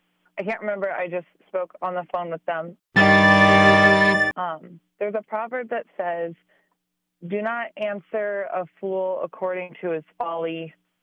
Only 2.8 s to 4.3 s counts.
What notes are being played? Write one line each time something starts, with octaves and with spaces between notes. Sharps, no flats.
G2 D#3 G3 D5 A6